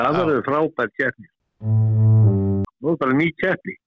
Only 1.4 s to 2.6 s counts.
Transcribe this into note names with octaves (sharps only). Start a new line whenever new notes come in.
A2
A2
G2